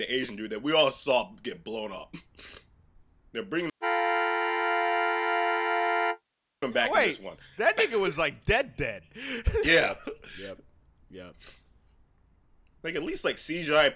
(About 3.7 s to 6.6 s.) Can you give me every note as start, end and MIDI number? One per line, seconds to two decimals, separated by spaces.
3.82 6.10 65
3.82 6.10 69
3.82 6.10 77
3.82 6.10 79
3.82 6.10 82
3.82 6.10 83